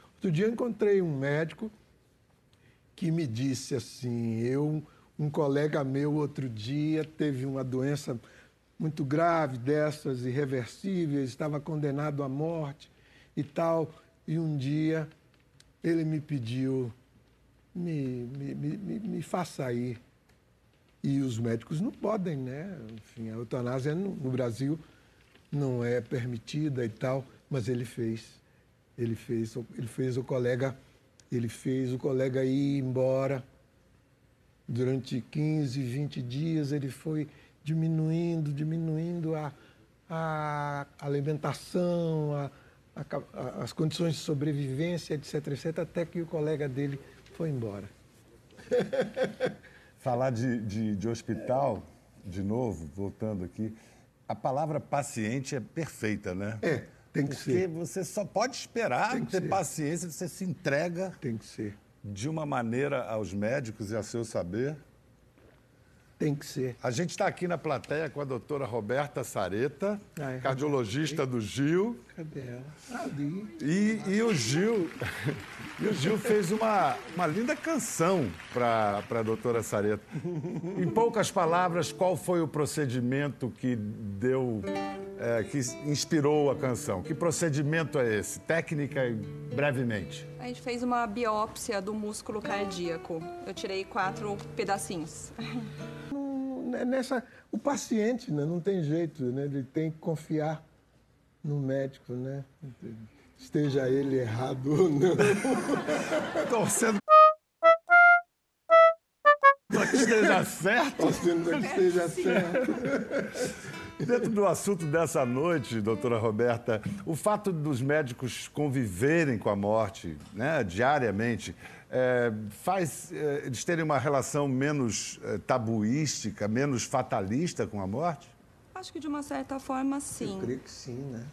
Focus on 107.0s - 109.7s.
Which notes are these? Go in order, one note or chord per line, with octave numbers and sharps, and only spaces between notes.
D#5
E5
F5
E5
D5
C#5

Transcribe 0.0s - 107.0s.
Outro dia eu encontrei um médico que me disse assim, eu, um colega meu outro dia teve uma doença muito grave dessas, irreversíveis, estava condenado à morte e tal, e um dia ele me pediu me, me, me, me faça ir. E os médicos não podem, né? Enfim, a eutanásia no, no Brasil não é permitida e tal, mas ele fez. Ele fez, ele fez o colega, ele fez o colega ir embora. Durante 15, 20 dias ele foi diminuindo, diminuindo a, a alimentação, a, a, as condições de sobrevivência, etc, etc, até que o colega dele foi embora. Falar de, de, de, hospital, de novo, voltando aqui, a palavra paciente é perfeita, né? É, tem que Porque ser. Porque você só pode esperar ter ser. paciência, você se entrega. Tem que ser. De uma maneira aos médicos e a seu saber. Tem que ser. A gente está aqui na plateia com a doutora Roberta Sareta, é, cardiologista do Gil. Cadê ela? Ali. E, e o Gil e o Gil fez uma, uma linda canção para a doutora Sareta. Em poucas palavras, qual foi o procedimento que deu, é, que inspirou a canção? Que procedimento é esse? Técnica e brevemente. A gente fez uma biópsia do músculo cardíaco. Eu tirei quatro pedacinhos. Não- Nessa, o paciente né, não tem jeito, né? ele tem que confiar no médico, né? Esteja ele errado ou não, Torcendo